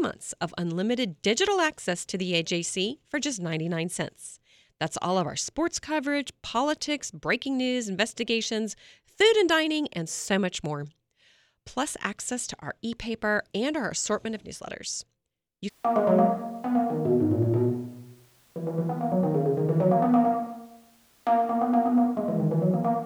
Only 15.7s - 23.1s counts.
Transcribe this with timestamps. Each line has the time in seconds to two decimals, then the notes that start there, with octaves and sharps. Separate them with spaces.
15.85 A#3
15.96 G#3
16.07 F#3
16.19 A#3
16.64 B3
16.75 A#3
16.90 D#3
17.05 B2
17.20 G#2
17.31 A#2
17.42 A#2
17.54 B2
18.56 E3
18.67 E3
18.78 E3
18.89 B3
19.01 A#3
19.12 F#3
19.23 D#3
19.34 C#3
19.46 C#3
19.57 D#3
19.69 E3
19.80 F#3
19.91 A#3
20.02 B3
20.14 A#3
20.25 A#3
21.27 A#3
21.49 A#3
21.61 B3
21.73 A#3
21.86 B3
21.98 A#3
22.17 G#3
22.28 E3
22.40 D#3
22.51 E3
22.62 F#3
22.74 A#3
22.84 A#3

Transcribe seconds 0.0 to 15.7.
months of unlimited digital access to the AJC for just 99 cents. That's all of our sports coverage, politics, breaking news, investigations, food and dining, and so much more. Plus access to our e-paper and our assortment of newsletters. You